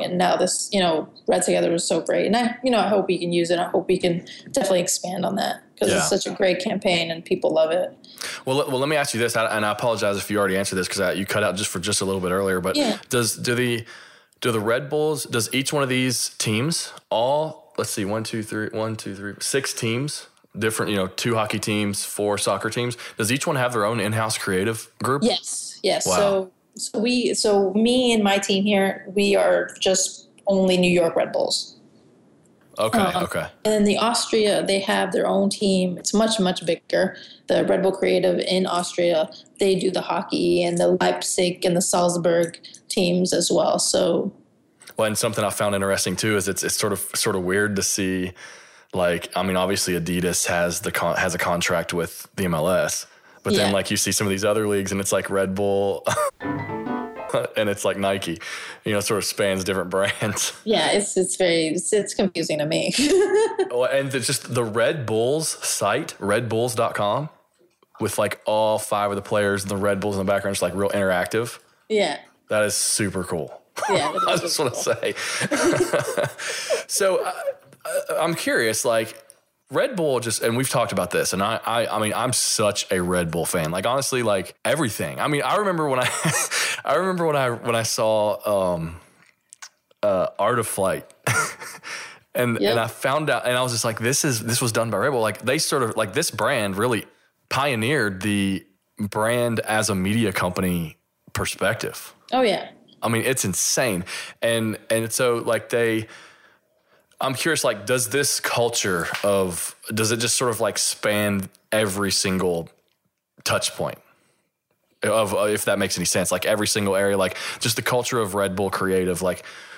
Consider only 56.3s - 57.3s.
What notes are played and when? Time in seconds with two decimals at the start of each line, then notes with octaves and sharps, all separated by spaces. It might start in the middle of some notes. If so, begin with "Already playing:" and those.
56.40 F1 G2 B4 A6
56.55 G#1 A#5 B6
56.69 E3 A3 A4 D5
56.86 B3 D4 F4 F#4 A4
56.98 A4
57.16 C5 D#5 E5 A5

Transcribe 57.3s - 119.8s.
and it's like Nike, you know, sort of spans different brands. yeah, it's it's very it's, it's confusing to me. And it's just the Red Bulls site, redbulls.com, with like all five of the players and the Red Bulls in the background, just like real interactive. yeah, That is super cool. yeah. I just want to say. so uh, uh, I'm curious, like Red Bull just, and we've talked about this, and I, I, I mean, I'm such a Red Bull fan. Like honestly, like everything. I mean, I remember when I, I remember when I when I saw um, uh, Art of Flight. And, Yep. and I found out, and I was just like, "This is this was done by Red Bull." Like they sort of like this brand really pioneered the brand as a media company perspective. Oh yeah, I mean, it's insane. And and so like they I'm curious like does this culture of does it just sort of like span every single touch point? Of uh, if that makes any sense, like every single area, like just the culture of Red Bull Creative, like